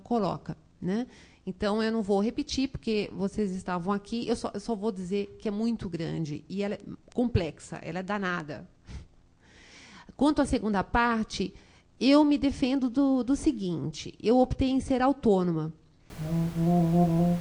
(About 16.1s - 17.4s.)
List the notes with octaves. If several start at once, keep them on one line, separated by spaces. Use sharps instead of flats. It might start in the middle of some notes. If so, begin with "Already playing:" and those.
D#3
E3
E3
F3
E3
F3
E3
F3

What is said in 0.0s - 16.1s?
coloca, né? Então eu não vou repetir porque vocês estavam aqui, eu só, eu só vou dizer que é muito grande e ela é complexa, ela é danada. Quanto à segunda parte, eu me defendo do, do seguinte: eu optei em ser autônoma.